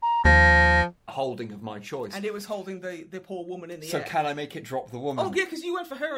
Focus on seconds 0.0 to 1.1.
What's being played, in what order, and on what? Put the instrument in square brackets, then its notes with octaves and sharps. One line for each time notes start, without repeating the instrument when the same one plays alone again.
[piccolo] A#5
[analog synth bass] D#2 [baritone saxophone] F3 [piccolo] A#6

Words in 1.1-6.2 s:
holding of my choice And it was holding the, the poor woman in the so air. So can i make it drop the woman Oh yeah, because you went for her